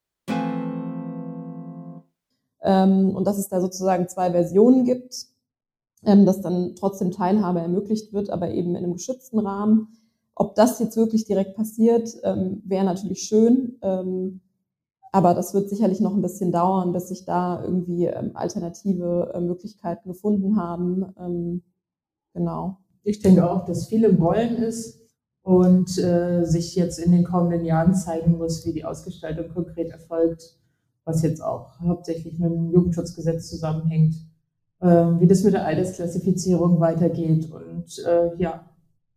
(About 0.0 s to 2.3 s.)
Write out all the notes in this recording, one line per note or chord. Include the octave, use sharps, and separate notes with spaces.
E3 F3 A3 C4 B4 G#5